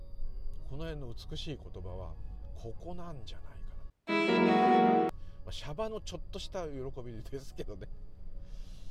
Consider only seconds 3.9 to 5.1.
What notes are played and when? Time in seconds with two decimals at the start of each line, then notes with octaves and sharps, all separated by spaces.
4.09 E3 G#3 E4
4.28 F#3 A#3
4.38 A#3
4.47 E3 G#3 F#4
4.62 B3
4.67 F#3 A#3
4.85 E3 G#3